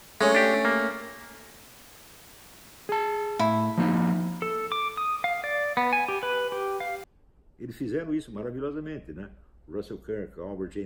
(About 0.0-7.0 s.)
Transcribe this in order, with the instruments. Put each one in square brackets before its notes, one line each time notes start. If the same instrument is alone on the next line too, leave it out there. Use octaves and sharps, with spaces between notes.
[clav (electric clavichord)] G#3 [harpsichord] A3 C#4
[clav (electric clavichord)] D4 G4
A#3
[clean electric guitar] G#4 A5
[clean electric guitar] A2 [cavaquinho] E4
[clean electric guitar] F3 A#3 D#4
[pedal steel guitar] A4
D6
D#6
F5
D5
B3
G#5
G4
B4
G4
F5